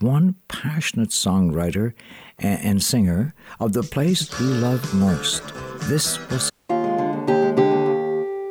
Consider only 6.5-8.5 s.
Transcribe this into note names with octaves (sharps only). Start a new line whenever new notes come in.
D#2 F4
G#3
D3
D#2
D#2 G4
G#3
D3 G4
D#2
D#2